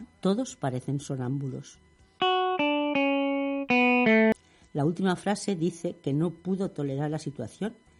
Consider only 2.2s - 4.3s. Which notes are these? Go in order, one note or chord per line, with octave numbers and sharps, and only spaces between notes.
F#4
D4
C#4
B3
A3